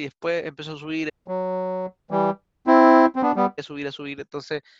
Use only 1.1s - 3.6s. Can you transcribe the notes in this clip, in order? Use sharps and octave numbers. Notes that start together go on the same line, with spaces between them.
F#3
E3 G3
C4 E4
C4
B3 D4
G3 B3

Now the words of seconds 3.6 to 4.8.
a subir, a subir. Entonces,